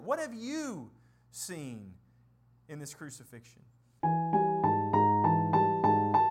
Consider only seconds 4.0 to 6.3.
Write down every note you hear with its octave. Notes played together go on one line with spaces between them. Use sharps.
E3 G#5
G3 G#5
G#2 A5
G#2 A#5
E3 A5
G3 A5
G#2 A5
A5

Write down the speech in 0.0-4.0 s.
What have you seen in this crucifixion?